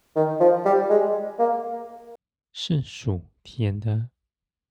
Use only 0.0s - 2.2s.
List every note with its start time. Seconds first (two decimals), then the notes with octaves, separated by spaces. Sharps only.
0.16 D#3
0.41 F3
0.65 G3
0.90 G#3
1.39 A#3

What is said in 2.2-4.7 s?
是属天的。